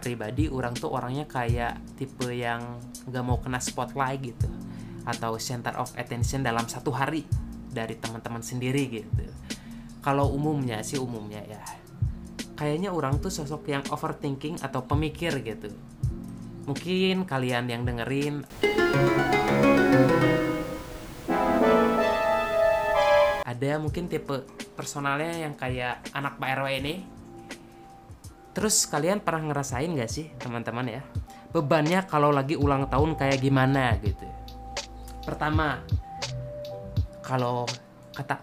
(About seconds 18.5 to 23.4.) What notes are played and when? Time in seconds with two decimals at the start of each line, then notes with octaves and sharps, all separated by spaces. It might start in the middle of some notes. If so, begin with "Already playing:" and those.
18.63 G#4
18.78 F4
18.93 C#3
19.07 E4
19.19 F#5
19.32 G#4
19.48 C#2
19.63 C#4
19.77 F#4
19.92 C3
20.09 E3
20.21 D#4
21.28 F3 G#3 B3 C4 E4
21.59 A#3 C#4 A4 B4 D5 E5
21.97 G#4 D#5 E5 A5
22.94 D5 G#5 B5 C6 D6